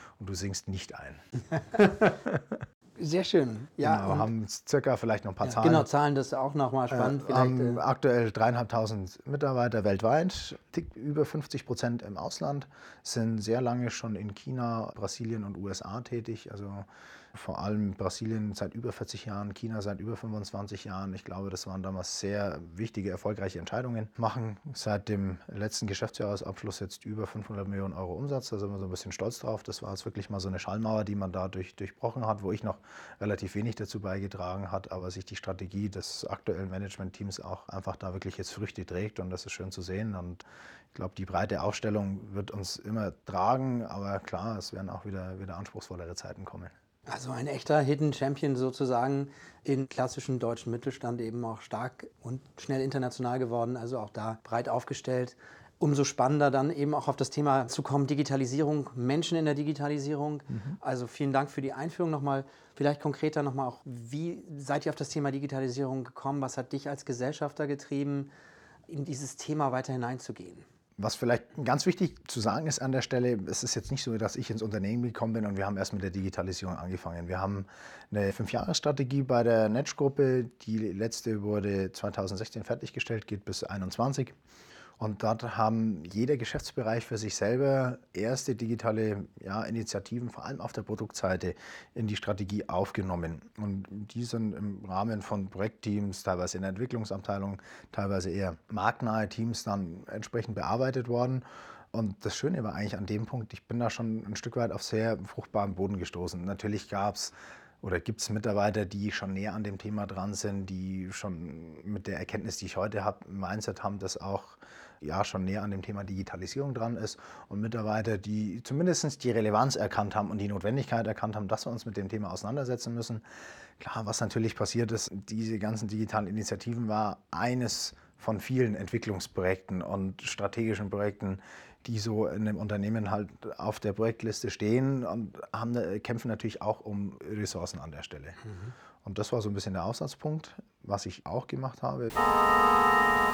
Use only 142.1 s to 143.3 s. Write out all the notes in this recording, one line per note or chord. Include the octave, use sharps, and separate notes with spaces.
G#3 A#3 B3 A4 D#5 A#5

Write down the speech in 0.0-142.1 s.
und du sinkst nicht ein. Sehr schön. Ja, genau, haben circa vielleicht noch ein paar ja, Zahlen. Genau, Zahlen, das ist auch nochmal spannend. Äh, haben äh, aktuell dreieinhalbtausend Mitarbeiter weltweit, über 50 Prozent im Ausland, sind sehr lange schon in China, Brasilien und USA tätig. Also vor allem Brasilien seit über 40 Jahren, China seit über 25 Jahren. Ich glaube, das waren damals sehr wichtige, erfolgreiche Entscheidungen. Machen seit dem letzten Geschäftsjahresabschluss jetzt über 500 Millionen Euro Umsatz. Da sind wir so ein bisschen stolz drauf. Das war jetzt wirklich mal so eine Schallmauer, die man da durch, durchbrochen hat, wo ich noch relativ wenig dazu beigetragen hat, aber sich die Strategie des aktuellen Managementteams auch einfach da wirklich jetzt Früchte trägt und das ist schön zu sehen. Und ich glaube, die breite Aufstellung wird uns immer tragen, aber klar, es werden auch wieder, wieder anspruchsvollere Zeiten kommen. Also ein echter Hidden Champion sozusagen in klassischen deutschen Mittelstand eben auch stark und schnell international geworden, also auch da breit aufgestellt. Umso spannender dann eben auch auf das Thema zu kommen, Digitalisierung, Menschen in der Digitalisierung. Mhm. Also vielen Dank für die Einführung nochmal. Vielleicht konkreter nochmal auch, wie seid ihr auf das Thema Digitalisierung gekommen? Was hat dich als Gesellschafter getrieben, in dieses Thema weiter hineinzugehen? Was vielleicht ganz wichtig zu sagen ist an der Stelle, es ist jetzt nicht so, dass ich ins Unternehmen gekommen bin und wir haben erst mit der Digitalisierung angefangen. Wir haben eine Fünfjahresstrategie bei der Netsch-Gruppe. Die letzte wurde 2016 fertiggestellt, geht bis 2021. Und dort haben jeder Geschäftsbereich für sich selber erste digitale ja, Initiativen, vor allem auf der Produktseite, in die Strategie aufgenommen. Und die sind im Rahmen von Projektteams, teilweise in der Entwicklungsabteilung, teilweise eher marktnahe Teams dann entsprechend bearbeitet worden. Und das Schöne war eigentlich an dem Punkt, ich bin da schon ein Stück weit auf sehr fruchtbaren Boden gestoßen. Natürlich gab es oder gibt es Mitarbeiter, die schon näher an dem Thema dran sind, die schon mit der Erkenntnis, die ich heute habe, im Mindset haben, das auch ja, schon näher an dem Thema Digitalisierung dran ist und Mitarbeiter, die zumindest die Relevanz erkannt haben und die Notwendigkeit erkannt haben, dass wir uns mit dem Thema auseinandersetzen müssen. Klar, was natürlich passiert ist, diese ganzen digitalen Initiativen war eines von vielen Entwicklungsprojekten und strategischen Projekten, die so in einem Unternehmen halt auf der Projektliste stehen und haben, kämpfen natürlich auch um Ressourcen an der Stelle. Mhm. Und das war so ein bisschen der Aussatzpunkt, was ich auch gemacht habe.